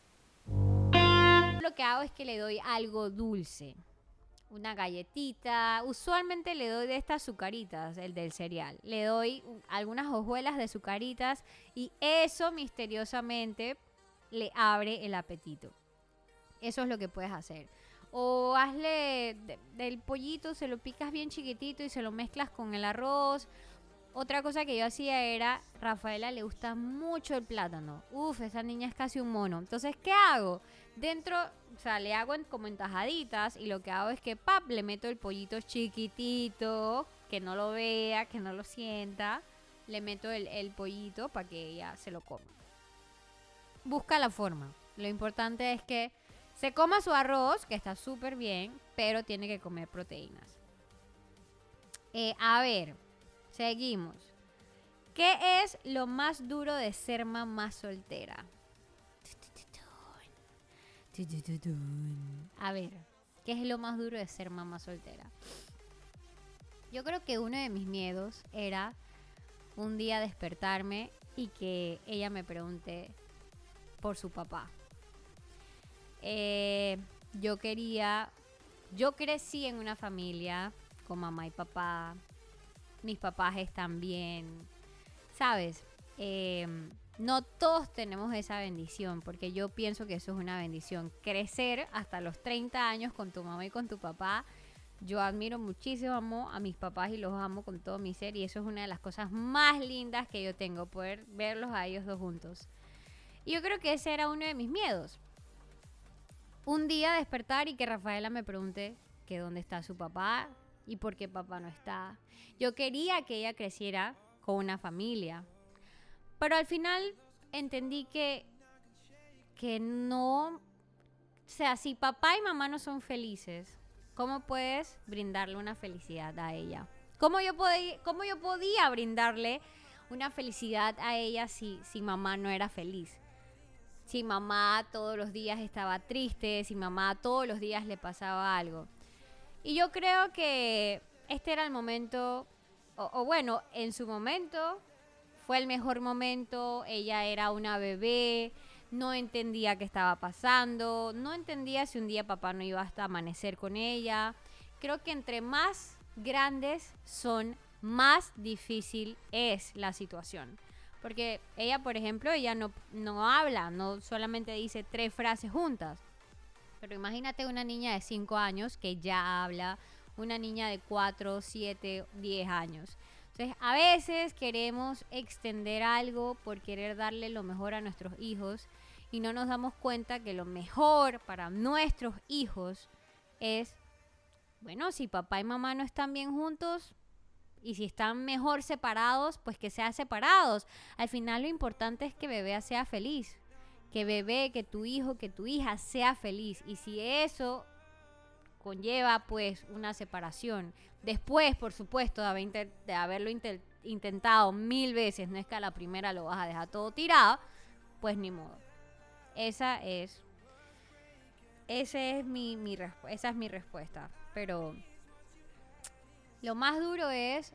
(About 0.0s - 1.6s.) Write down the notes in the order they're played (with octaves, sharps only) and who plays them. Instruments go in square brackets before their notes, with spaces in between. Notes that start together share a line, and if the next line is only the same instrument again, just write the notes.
[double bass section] G1
[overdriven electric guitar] F4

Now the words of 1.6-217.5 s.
lo que hago es que le doy algo dulce una galletita. Usualmente le doy de estas azucaritas, el del cereal. Le doy algunas hojuelas de azucaritas y eso misteriosamente le abre el apetito. Eso es lo que puedes hacer. O hazle de- del pollito, se lo picas bien chiquitito y se lo mezclas con el arroz. Otra cosa que yo hacía era, Rafaela le gusta mucho el plátano. Uf, esa niña es casi un mono. Entonces, ¿qué hago? Dentro, o sea, le hago en- como en tajaditas y lo que hago es que, pap, le meto el pollito chiquitito, que no lo vea, que no lo sienta. Le meto el, pollito para que ella se lo coma. Busca la forma. Lo importante es que se coma su arroz, que está súper bien, pero tiene que comer proteínas. Eh, a ver, seguimos. ¿Qué es lo más duro de ser mamá soltera? A ver, ¿qué es lo más duro de ser mamá soltera? Yo creo que uno de mis miedos era un día despertarme y que ella me pregunte por su papá. Eh, yo quería, yo crecí en una familia con mamá y papá, mis papás están bien, ¿sabes? Eh, no todos tenemos esa bendición, porque yo pienso que eso es una bendición. Crecer hasta los 30 años con tu mamá y con tu papá. Yo admiro muchísimo a mis papás y los amo con todo mi ser y eso es una de las cosas más lindas que yo tengo, poder verlos a ellos dos juntos. Y yo creo que ese era uno de mis miedos. un día despertar y que Rafaela me pregunte que dónde está su papá y por qué papá no está. Yo quería que ella creciera con una familia, pero al final entendí que, que no, o sea, si papá y mamá no son felices, ¿cómo puedes brindarle una felicidad a ella? ¿Cómo yo, podía, cómo yo podía brindarle una felicidad a ella si, si mamá no era feliz? Si mamá todos los días estaba triste, si mamá todos los días le pasaba algo. Y yo creo que este era el momento, o, o bueno, en su momento fue el mejor momento, ella era una bebé, no entendía qué estaba pasando, no entendía si un día papá no iba hasta amanecer con ella. Creo que entre más grandes son, más difícil es la situación. Porque ella, por ejemplo, ella no, no habla, no solamente dice tres frases juntas. Pero imagínate una niña de 5 años que ya habla, una niña de 4, 7, 10 años. Entonces, a veces queremos extender algo por querer darle lo mejor a nuestros hijos y no nos damos cuenta que lo mejor para nuestros hijos es, bueno, si papá y mamá no están bien juntos y si están mejor separados, pues que sean separados. Al final lo importante es que bebé sea feliz, que bebé, que tu hijo, que tu hija sea feliz. Y si eso conlleva pues una separación. Después, por supuesto, de, de haberlo intentado mil veces, no es que a la primera lo vas a dejar todo tirado, pues ni modo. Esa es. Es mi, mi esa es mi respuesta. Pero lo más duro es